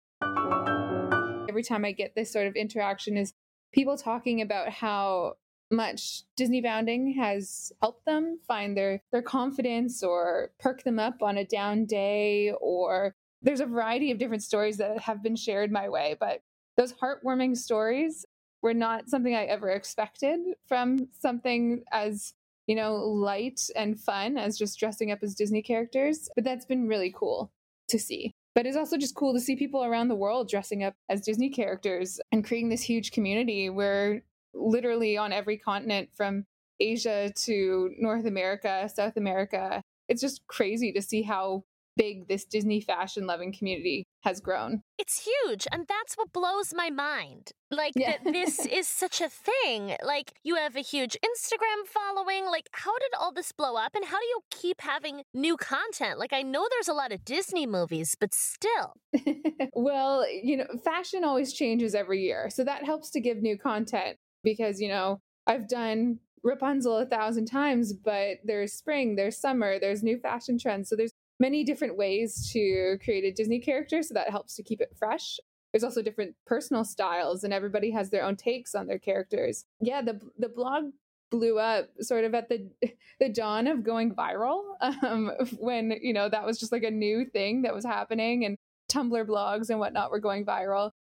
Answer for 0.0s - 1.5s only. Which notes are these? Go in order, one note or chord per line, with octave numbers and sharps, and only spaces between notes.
G2 D6 F#6
C#6 E6
F#3 C#4
C#6 E6
G2 E6 G6
F#3 C#4
A#2 D6 F#6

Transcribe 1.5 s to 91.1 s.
every time I get this sort of interaction is people talking about how much Disney bounding has helped them find their their confidence or perk them up on a down day or there's a variety of different stories that have been shared my way but those heartwarming stories were not something I ever expected from something as you know light and fun as just dressing up as Disney characters but that's been really cool to see. But it's also just cool to see people around the world dressing up as Disney characters and creating this huge community where literally on every continent from Asia to North America, South America, it's just crazy to see how big this Disney fashion loving community has grown. It's huge. And that's what blows my mind. Like, yeah. that this is such a thing. Like, you have a huge Instagram following. Like, how did all this blow up? And how do you keep having new content? Like, I know there's a lot of Disney movies, but still. well, you know, fashion always changes every year. So that helps to give new content because, you know, I've done Rapunzel a thousand times, but there's spring, there's summer, there's new fashion trends. So there's many different ways to create a Disney character, so that helps to keep it fresh. There's also different personal styles, and everybody has their own takes on their characters. Yeah, the the blog blew up sort of at the the dawn of going viral um, when you know that was just like a new thing that was happening, and Tumblr blogs and whatnot were going viral.